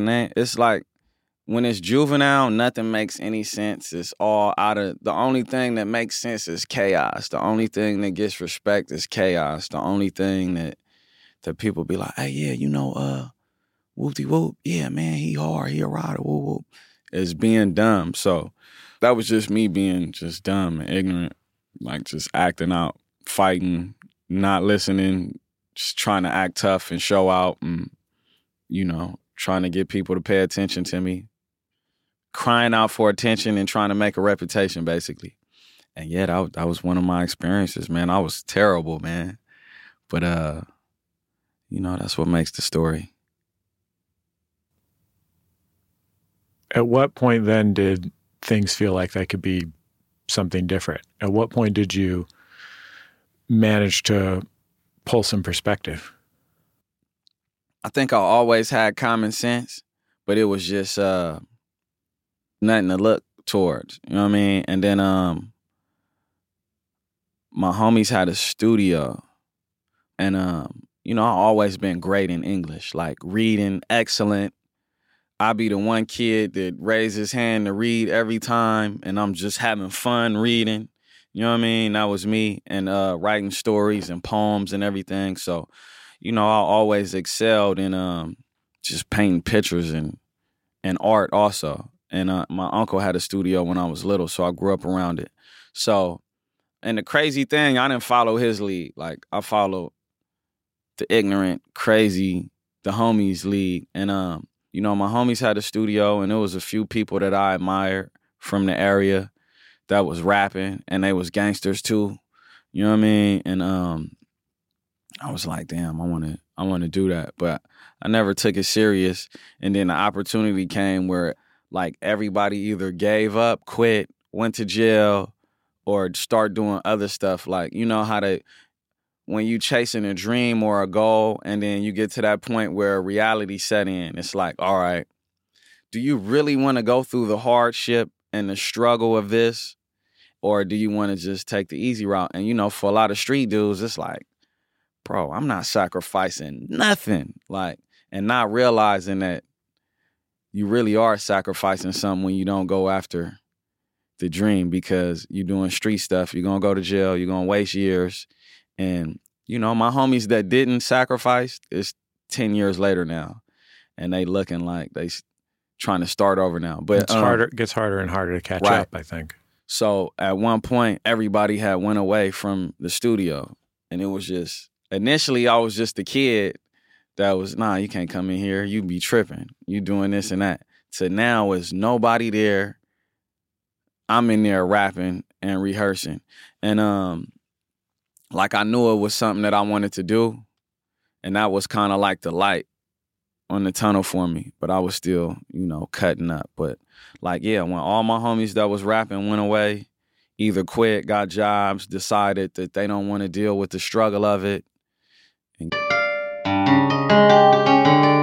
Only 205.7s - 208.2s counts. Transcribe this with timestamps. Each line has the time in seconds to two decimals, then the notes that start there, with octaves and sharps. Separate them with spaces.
205.72 D5
205.90 F5
206.45 G2
206.66 C#3
206.90 D#5
207.10 G#3
207.29 G4
207.52 G4
207.66 C#4
207.85 D3
208.03 D5